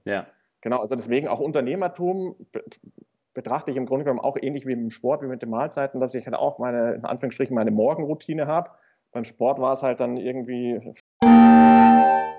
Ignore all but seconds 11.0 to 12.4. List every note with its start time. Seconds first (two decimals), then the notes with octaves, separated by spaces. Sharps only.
11.22 D#2 A#3 G5 A5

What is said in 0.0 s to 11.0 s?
Ja. Genau, also deswegen auch Unternehmertum betrachte ich im Grunde genommen auch ähnlich wie im Sport, wie mit den Mahlzeiten, dass ich halt auch meine, in Anführungsstrichen, meine Morgenroutine habe beim Sport war es halt dann irgendwie